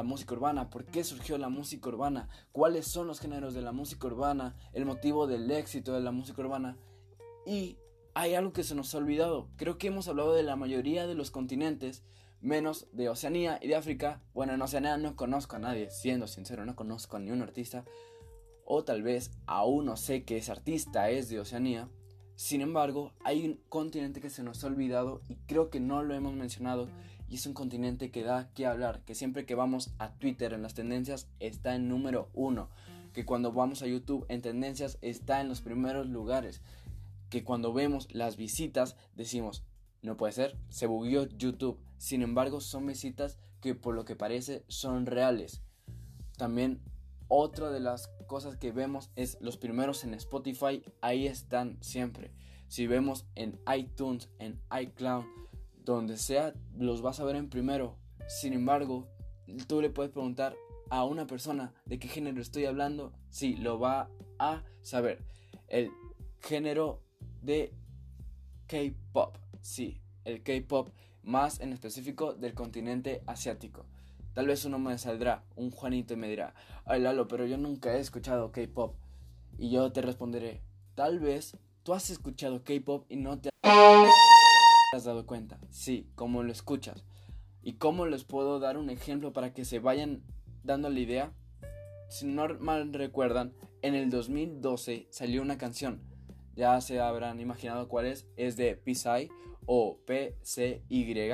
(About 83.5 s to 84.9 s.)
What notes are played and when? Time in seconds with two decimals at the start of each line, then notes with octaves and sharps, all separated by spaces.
83.66 G#3
84.08 A#5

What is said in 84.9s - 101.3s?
has dado cuenta. Sí, como lo escuchas. ¿Y cómo les puedo dar un ejemplo para que se vayan dando la idea? Si no mal recuerdan, en el 2012 salió una canción. Ya se habrán imaginado cuál es. Es de Psy o P-C-Y,